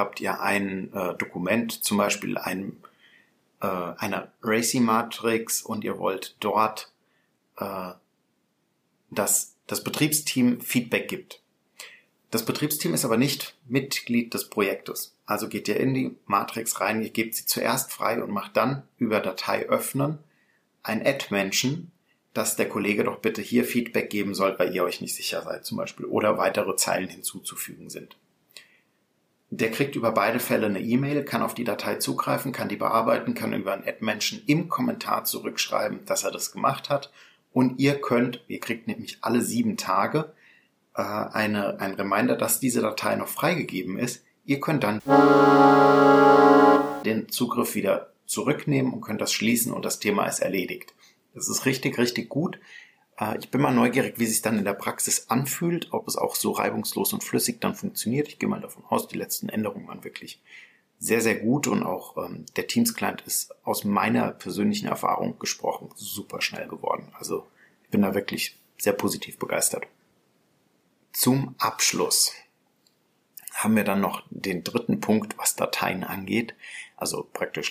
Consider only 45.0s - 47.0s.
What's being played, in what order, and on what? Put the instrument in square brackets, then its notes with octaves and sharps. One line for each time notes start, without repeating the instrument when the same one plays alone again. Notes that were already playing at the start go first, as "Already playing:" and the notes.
[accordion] D3 G#3 C#4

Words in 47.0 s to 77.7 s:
den Zugriff wieder zurücknehmen und könnt das schließen und das Thema ist erledigt. Das ist richtig, richtig gut. Äh, ich bin mal neugierig, wie sich dann in der Praxis anfühlt, ob es auch so reibungslos und flüssig dann funktioniert. Ich gehe mal davon aus, die letzten Änderungen waren wirklich sehr, sehr gut und auch ähm, der Teams-Client ist aus meiner persönlichen Erfahrung gesprochen super schnell geworden. Also ich bin da wirklich sehr positiv begeistert. Zum Abschluss haben wir dann noch den dritten Punkt, was Dateien angeht. Also praktisch